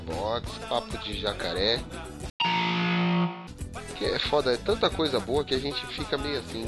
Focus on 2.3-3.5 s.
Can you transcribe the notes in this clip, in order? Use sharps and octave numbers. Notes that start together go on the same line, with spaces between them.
F3 A#5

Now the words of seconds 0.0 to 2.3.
Box, Papo de Jacaré,